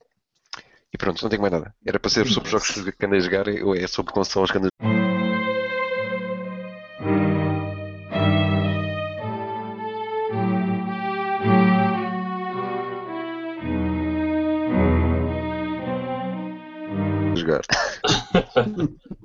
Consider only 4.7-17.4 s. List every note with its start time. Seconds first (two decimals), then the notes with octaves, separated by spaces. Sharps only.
4.82 A2 F#3 C5
5.92 A2 F#3
6.46 D#5
7.02 G2 D#3 G3
8.11 G2 D#3 G3 E5
8.67 D#5
9.21 A2 G3 A4
9.76 A4
10.31 A2 F#3 G4
10.86 G4
11.41 A2 F#3 G4
11.96 F#4
12.51 B2 G3
13.06 E4
13.60 E2 B2 F#3 D#4
14.71 E2 B2 F#3
15.26 D#4
15.81 B2 F#3 C4
16.35 D#4
16.90 G2 D#3 G3